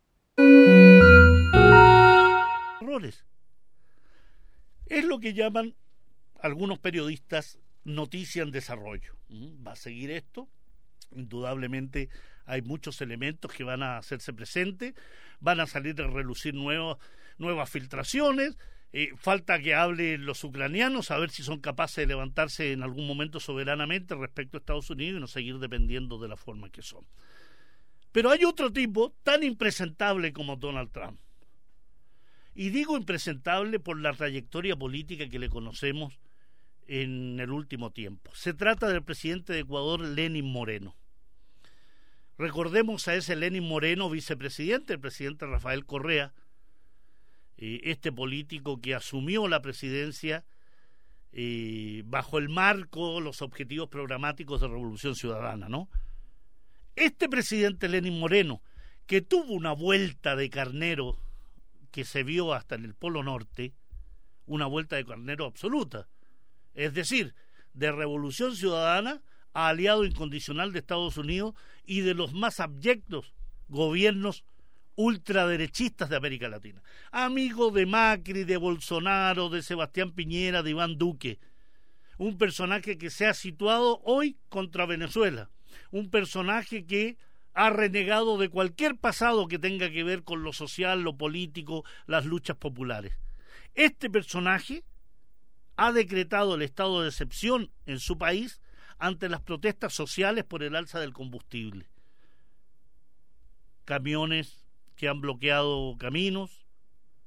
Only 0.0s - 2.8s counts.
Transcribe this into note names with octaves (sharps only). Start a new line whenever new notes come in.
C#4 B4
F#3
E2 F6
B1 A#2 F#4 G#4
A#5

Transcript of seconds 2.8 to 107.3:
errores. Es lo que llaman algunos periodistas noticia en desarrollo. ¿Mm? Va a seguir esto. Indudablemente hay muchos elementos que van a hacerse presentes, van a salir a relucir nuevas filtraciones, eh, falta que hablen los ucranianos, a ver si son capaces de levantarse en algún momento soberanamente respecto a Estados Unidos y no seguir dependiendo de la forma que son. Pero hay otro tipo tan impresentable como Donald Trump. Y digo impresentable por la trayectoria política que le conocemos en el último tiempo. Se trata del presidente de Ecuador, Lenin Moreno. Recordemos a ese Lenin Moreno, vicepresidente, el presidente Rafael Correa, eh, este político que asumió la presidencia eh, bajo el marco, los objetivos programáticos de Revolución Ciudadana, ¿no? Este presidente Lenin Moreno, que tuvo una vuelta de carnero que se vio hasta en el Polo Norte, una vuelta de carnero absoluta, es decir, de Revolución Ciudadana a aliado incondicional de Estados Unidos y de los más abyectos gobiernos ultraderechistas de América Latina. Amigo de Macri, de Bolsonaro, de Sebastián Piñera, de Iván Duque. Un personaje que se ha situado hoy contra Venezuela. Un personaje que ha renegado de cualquier pasado que tenga que ver con lo social, lo político, las luchas populares. Este personaje ha decretado el estado de excepción en su país ante las protestas sociales por el alza del combustible. Camiones que han bloqueado caminos,